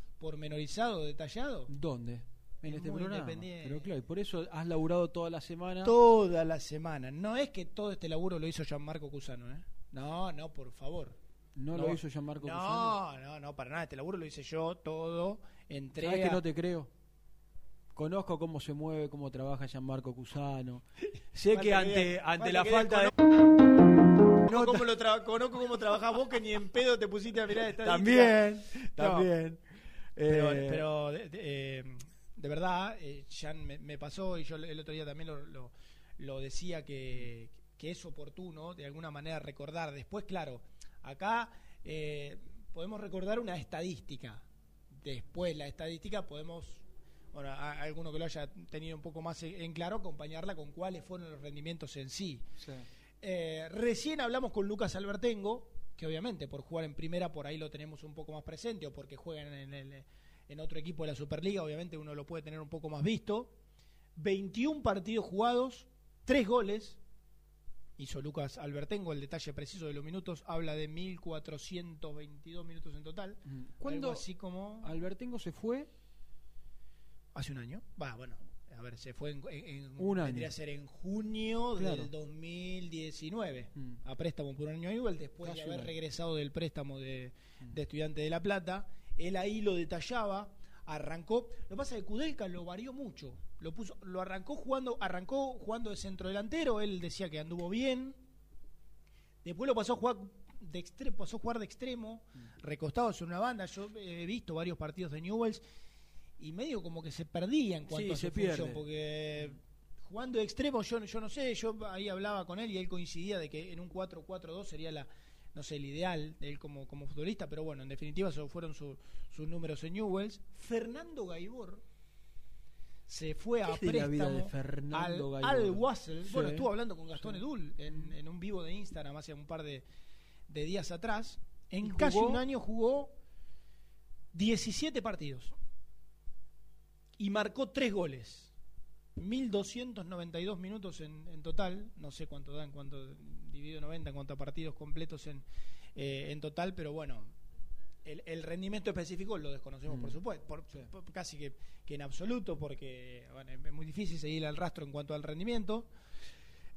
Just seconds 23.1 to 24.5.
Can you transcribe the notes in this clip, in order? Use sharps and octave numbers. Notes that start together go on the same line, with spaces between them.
D#4
D#4
C4
F3
F3
G#3